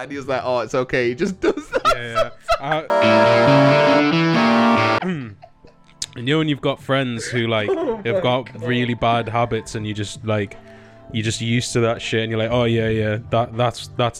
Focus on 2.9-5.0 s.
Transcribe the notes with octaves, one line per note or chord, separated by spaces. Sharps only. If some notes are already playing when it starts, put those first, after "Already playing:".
Already playing: G3 A#3 E4 A#4
A2
A#2
C#3
D3
C#3
D3
E3
A#2 A3 D4 G4 A#4
A2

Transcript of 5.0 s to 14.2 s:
I- and you know when you've got friends who like Oh have my got really bad habits and you just like you're just used to that shit and you're like oh yeah yeah that that's that's